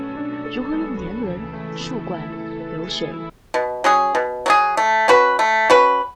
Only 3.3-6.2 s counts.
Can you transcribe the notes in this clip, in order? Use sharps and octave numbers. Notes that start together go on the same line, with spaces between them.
B2
F#3 C#4 G#4
B2
F#3 C#4 G#4
A3
C#4 F#4 B4
A3
C#4 F#4 B4